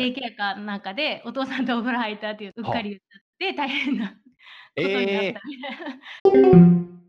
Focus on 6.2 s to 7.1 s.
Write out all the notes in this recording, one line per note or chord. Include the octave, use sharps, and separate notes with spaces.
G4
C4
F#4
F3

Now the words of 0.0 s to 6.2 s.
デイケアかなんかで、お父さんとお風呂入ったっていううっかり言っちゃって大変なことになったみたいな、